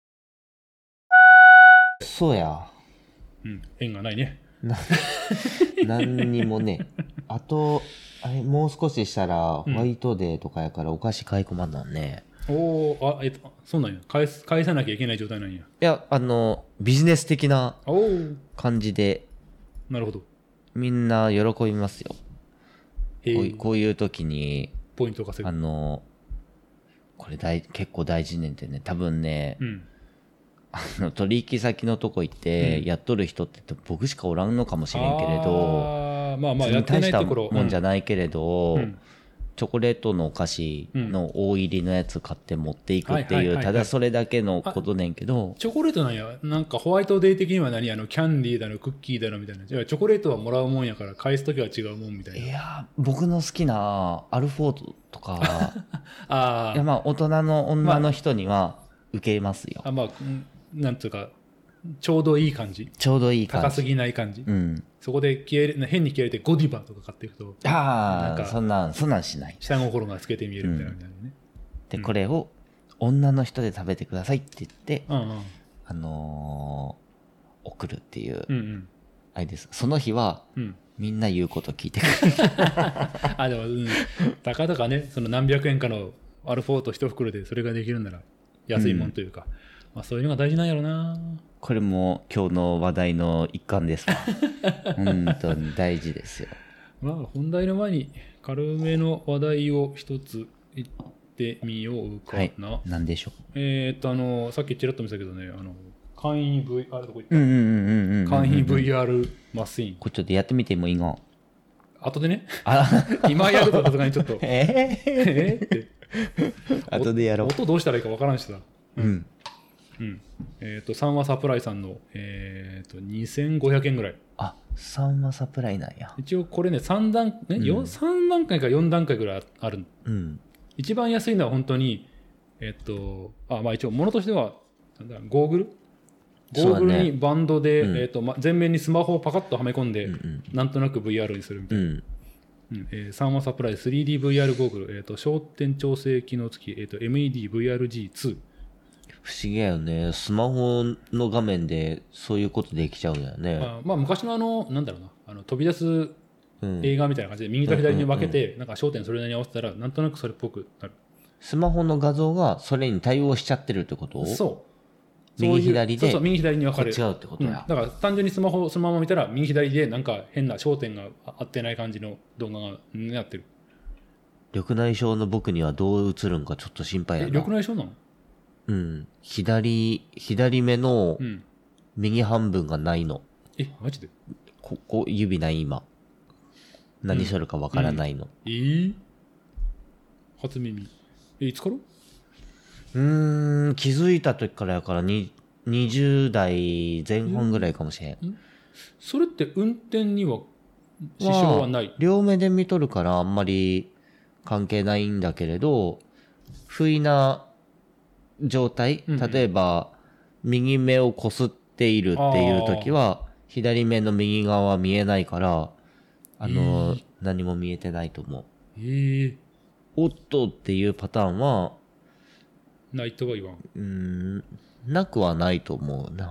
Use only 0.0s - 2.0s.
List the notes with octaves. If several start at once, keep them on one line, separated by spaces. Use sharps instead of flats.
F#5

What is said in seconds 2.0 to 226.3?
そうや。うん。縁がないね。何にもね。あと、あれ、もう少ししたら、ホワイトデーとかやからお菓子買い込まんなんね。おー、あ、えっと、そうなんや。返す、返さなきゃいけない状態なんや。いや、あの、ビジネス的な感じで、なるほど。みんな喜びますよ。へこうこういう時に、ポイント稼あぐ。の、これ大、結構大事ねんってね、多分ね、うん。あの取引先のとこ行って、うんやっとる人って僕しかおらんのかもしれんけれど、まあまあ、やって大したないところ。もんじゃない。けれど、うんチョコレートのお菓子の大入りのやつ買って持っていくっていう、ただそれだけのことねんけど、チョコレートなんや。なんかホワイトデー的には何？あの、キャンディーだの、クッキーだのみたいな。じゃあチョコレートはもらうもんやから、返すときは違うもんみたいな。いや、僕の好きなアルフォートとか、あいやまあ大人の女の人には受けますよ。あ、あ、まあ、うんなんつうか、ちょうどいい感じ。ちょうどいい感じ。高すぎない感じ。うん。そこで気合い入れ変に気合い入れてゴディバとか買っていくと、ああ、そんなん、そんなんしない。下心が透けて見えるみたいな感じだよね。で、これを女の人で食べてくださいって言って、うんうん。あのー送るっていう、うんうん。あれです。その日は、うん。みんな言うこと聞いてくる。あ、でも、うん。たかだかね、その何百円かのアルフォート一袋でそれができるんなら、安いもんというか、まあそういうのが大事なんやろなこれも今日の話題の一環ですわ。本当に大事ですよ。まあ本題の前に軽めの話題を一つ言ってみようかはいな。。なんでしょえーっと、あの、さっきちらっと見せたけどね、あの、簡易 V、あれどこ行っう。うんうんうんうんうん。た簡易 VR マシン。これちょっとやってみてもいいが。後でね、あ今やるとさすがにちょっと、 ええーって。ー、後でやろう。音どうしたらいいかわからんしさ。うん。うん。えっ、と、三話サプライさんの、えっ、と、2500円ぐらい。あ、3はサプライなんや。一応これね、3段、ね、よ三段階か4段階ぐらいある。うん。一番安いのは本当に、えっ、と、あ、まあ一応、ものとしては、なんだ、ゴーグル？ゴーグルにバンドで、うんえっ、と、ま、前面にスマホをパカッとはめ込んで、うんうんなんとなく VR にするみたいな。うん。うんえー、三話サプライ 3DVR ゴーグル、えっ、と、焦点調整機能付き、えっ、と、MEDVRG2。不思議やよね。スマホの画面でそういうことできちゃうんだよね。まあ、まあ、昔のあの、なんだろうな、あの、飛び出すうん。映画みたいな感じで、右と左に分けて、なんか焦点それなりに合わせたら、なんとなくそれっぽくなる。スマホの画像がそれに対応しちゃってるってこと？そう。右左でそうそう、右左に分かれる。こっち合うってことやうんだから単純にスマホそのまま見たら、右左でなんか変な焦点が合ってない感じの動画がうんなってる。緑内障の僕にはどう映るんかちょっと心配え、やな。緑内障なの？うん。左、左目のうん。右半分がないの。え、マジで？ここ、指ない今。何するかわからないの。えー、初耳。え、いつから？うーん、気づいた時からやからに、20代前半ぐらいかもしれん。それって運転には支障はない？両目で見とるからあんまり関係ないんだけれど、不意な状態、例えば、右目をこすっているっていう時は、左目の右側は見えないから、あの、何も見えてないと思う。ええおっとっていうパターンは、ないとは言わん。はうーん、なくはないと思うな。